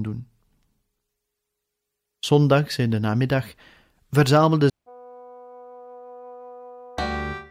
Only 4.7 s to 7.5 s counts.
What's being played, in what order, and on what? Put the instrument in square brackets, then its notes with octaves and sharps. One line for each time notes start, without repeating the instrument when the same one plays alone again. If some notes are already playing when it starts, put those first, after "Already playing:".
[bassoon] B3
[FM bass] D2 [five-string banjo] G3 F#4 [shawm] G4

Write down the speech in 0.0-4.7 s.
doen. Zondags in de namiddag verzamelde